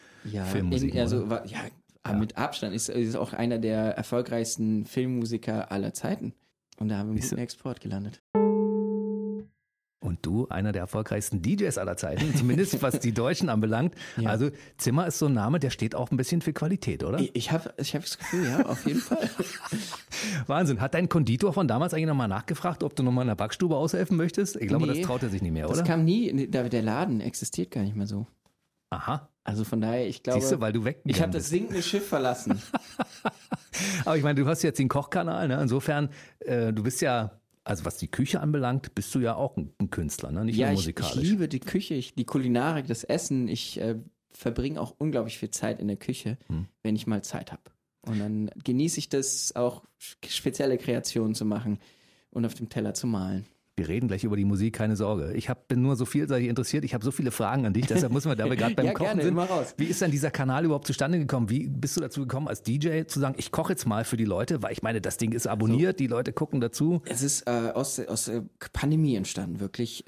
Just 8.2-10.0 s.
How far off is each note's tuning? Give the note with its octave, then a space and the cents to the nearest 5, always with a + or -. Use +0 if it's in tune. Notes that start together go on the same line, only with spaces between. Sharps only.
G#3 -35 A4 -5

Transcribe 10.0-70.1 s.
Und du, einer der erfolgreichsten DJs aller Zeiten, zumindest was die Deutschen anbelangt. Ja. Also Zimmer ist so ein Name, der steht auch ein bisschen für Qualität, oder? Ich, ich habe ich hab das Gefühl, ja, auf jeden Fall. Wahnsinn. Hat dein Konditor von damals eigentlich nochmal nachgefragt, ob du nochmal in der Backstube aushelfen möchtest? Ich glaube, nee, das traut er sich nicht mehr, oder? Das kam nie. Der Laden existiert gar nicht mehr so. Aha. Also von daher, ich glaube. Siehst du, weil du weg Ich habe das sinkende Schiff verlassen. Aber ich meine, du hast jetzt den Kochkanal, ne? Insofern, äh, du bist ja also was die Küche anbelangt, bist du ja auch ein, Künstler, ne? nicht ja, nur musikalisch. Ich, ich liebe die Küche, ich, die Kulinarik, das Essen. Ich äh, verbringe auch unglaublich viel Zeit in der Küche, hm. wenn ich mal Zeit habe. Und dann genieße ich das auch, spezielle Kreationen zu machen und auf dem Teller zu malen. Wir reden gleich über die Musik, keine Sorge. Ich hab, bin nur so vielseitig interessiert, ich habe so viele Fragen an dich, deshalb muss man da wir gerade beim Ja, Kochen gerne, sind. Wie ist denn dieser Kanal überhaupt zustande gekommen? Wie bist du dazu gekommen, als DJ zu sagen, ich koche jetzt mal für die Leute? Weil ich meine, das Ding ist abonniert, die Leute gucken dazu. Es ist äh, aus, aus der Pandemie entstanden, wirklich.